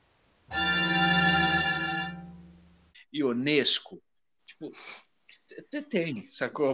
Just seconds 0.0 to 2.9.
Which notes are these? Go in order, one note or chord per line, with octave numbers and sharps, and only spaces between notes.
D#2 F3 E4 G5 F6 A6